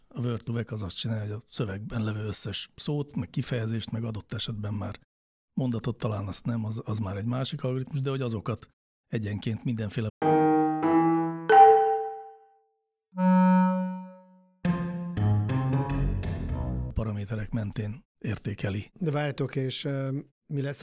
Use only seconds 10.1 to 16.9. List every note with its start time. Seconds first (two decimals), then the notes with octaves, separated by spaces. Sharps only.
10.22 D#3
10.83 E3
11.49 A4 G5
13.15 F#3
14.65 F3
15.17 G#2
15.49 C3
15.73 C#3
15.90 F#1
16.23 D#1
16.49 B1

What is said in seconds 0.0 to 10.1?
a Word2Vec az azt csinálja, hogy a szövegben levő összes szót, meg kifejezést, meg adott esetben már mondatot talán azt nem, az, az már egy másik algoritmus, de hogy azokat egyenként mindenféle